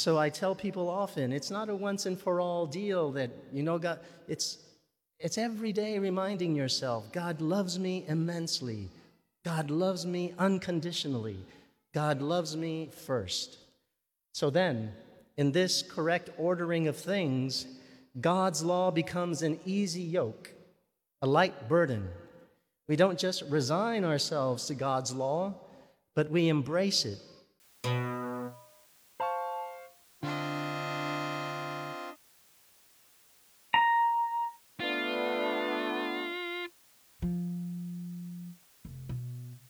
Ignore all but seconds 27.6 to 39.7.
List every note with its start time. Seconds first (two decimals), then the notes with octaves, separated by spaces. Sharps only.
27.84 B2
29.20 C5 F5 A5 C#6
30.23 D3 C4 D4 F4 D#5
33.74 A#5
34.80 A3 B3 D4 F4
37.22 F3
38.85 F1
39.09 B2